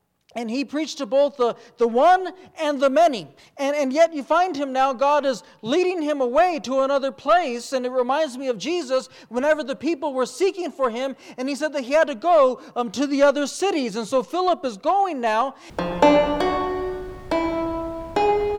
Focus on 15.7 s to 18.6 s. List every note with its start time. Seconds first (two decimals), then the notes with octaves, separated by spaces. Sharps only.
15.79 F3
16.02 D4
16.40 F#4
17.31 E4
18.16 G#4